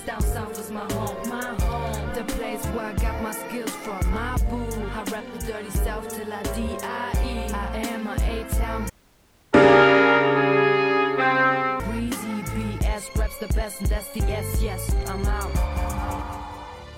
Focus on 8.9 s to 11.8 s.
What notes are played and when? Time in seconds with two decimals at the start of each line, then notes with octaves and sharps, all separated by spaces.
9.54 C#3 G3 D4 G#4 A#4
10.36 G#4
11.18 C4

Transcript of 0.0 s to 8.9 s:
down south is my home. My home, the place where I got my skills from. My boo, I rap the dirty south till I D-I-E. I am a A-town